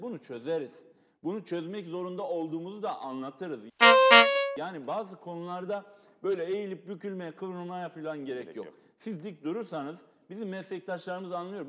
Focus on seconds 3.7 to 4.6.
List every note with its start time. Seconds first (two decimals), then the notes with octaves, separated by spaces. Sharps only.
3.81 A#3 C5
4.11 A#3 C#5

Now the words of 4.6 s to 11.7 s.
Yani bazı konularda böyle eğilip bükülmeye, kıvrılmaya falan gerek, Gerek yok. yok. Siz dik durursanız bizim meslektaşlarımız anlıyor.